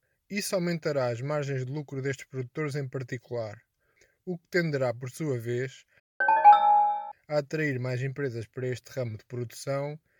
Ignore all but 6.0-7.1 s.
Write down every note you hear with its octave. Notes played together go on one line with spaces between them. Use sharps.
C#5
A5
D#5
G#5
E6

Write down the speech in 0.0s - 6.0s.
Isso aumentará as margens de lucro destes produtores em particular, o que tenderá, por sua vez,